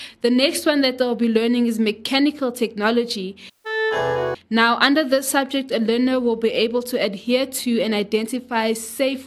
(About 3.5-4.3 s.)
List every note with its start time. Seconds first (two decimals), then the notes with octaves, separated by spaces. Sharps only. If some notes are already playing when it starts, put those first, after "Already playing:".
3.66 A4
3.91 E2 C3 E3 A3 C4 G#4
4.17 F#4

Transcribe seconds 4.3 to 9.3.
Now, under this subject, a learner will be able to adhere to and identify safe